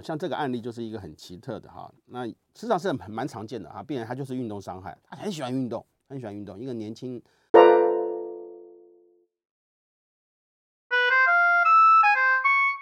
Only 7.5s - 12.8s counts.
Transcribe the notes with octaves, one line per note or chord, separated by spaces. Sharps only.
F4 A4 B4 C5 D5 A#5
B4
C5
F5
E6
G#5
C5
C#6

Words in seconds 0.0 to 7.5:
像这个案例就是一个很奇特的哈，那实际上是很蛮常见的啊。病人他就是运动伤害，他很喜欢运动，很喜欢运动。一个年轻